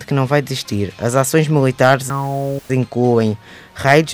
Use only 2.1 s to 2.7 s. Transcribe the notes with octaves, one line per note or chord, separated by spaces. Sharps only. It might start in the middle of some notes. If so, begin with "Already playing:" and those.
Already playing: C#3